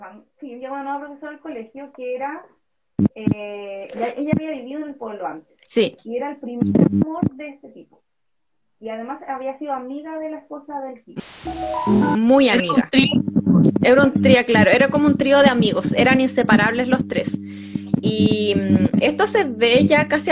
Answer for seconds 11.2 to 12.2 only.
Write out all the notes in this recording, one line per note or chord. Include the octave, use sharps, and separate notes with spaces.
C2 E4 F#5
D#5
A#5 B5
A#2 G#3 B3 E4 F#4
F3 D4 B4 A5 B5 F#6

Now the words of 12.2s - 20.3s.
muy amiga. Era un trío, claro, era como un trío de amigos, eran inseparables los tres. Y mm, esto se ve ya casi